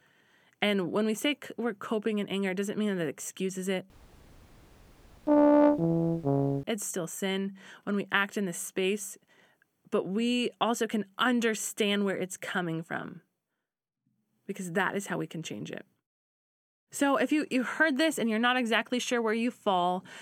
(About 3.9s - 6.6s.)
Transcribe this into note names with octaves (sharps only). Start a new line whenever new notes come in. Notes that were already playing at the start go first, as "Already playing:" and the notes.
D4
E3
C#3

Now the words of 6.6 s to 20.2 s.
It's still sin when we act in this space but we also can understand where it's coming from because that is how we can change it. So if you you heard this and you're not exactly sure where you fall,